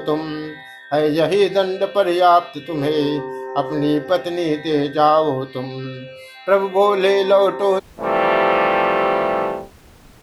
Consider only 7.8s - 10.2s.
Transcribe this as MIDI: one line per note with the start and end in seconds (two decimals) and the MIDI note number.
8.00 9.63 48
8.00 9.63 52
8.00 9.63 53
8.00 9.63 55
8.00 9.63 57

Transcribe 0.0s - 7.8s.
तुम। है यही दंड पर्याप्त तुम्हें, अपनी पत्नी दे जाओ तुम। प्रभु बोले, लौटो